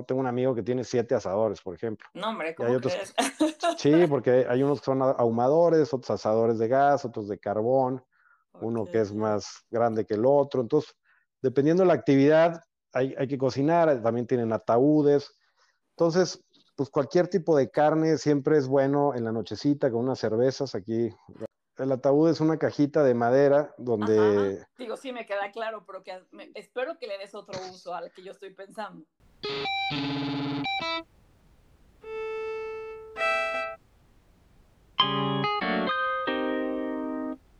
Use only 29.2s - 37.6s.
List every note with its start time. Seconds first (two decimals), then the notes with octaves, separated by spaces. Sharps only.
29.45 D3 G#4
29.65 G5
29.91 D3 C#4
30.65 G5
30.81 E4
32.05 A4
33.17 E5 G5
35.00 C#3 G3 G#4 C6
35.44 G#4
35.61 F#3 A3 A#3 D4 F#4
35.87 C5 D#6 G6
36.27 C4 D#4 G4 A#4 C5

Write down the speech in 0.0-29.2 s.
Tengo un amigo que tiene siete asadores, por ejemplo. No, hombre, ¿cómo otros... Sí, porque hay unos que son ahumadores, otros asadores de gas, otros de carbón, uno que es más grande que el otro. Entonces, dependiendo de la actividad, hay, hay que cocinar, también tienen ataúdes. Entonces, pues cualquier tipo de carne siempre es bueno en la nochecita con unas cervezas. Aquí el ataúd es una cajita de madera donde... Digo, sí, me queda claro, pero que espero que le des otro uso al que yo estoy pensando.